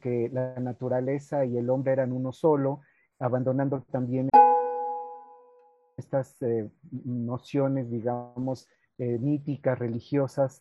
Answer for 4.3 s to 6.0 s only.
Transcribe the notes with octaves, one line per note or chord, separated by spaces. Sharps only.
B4 G#5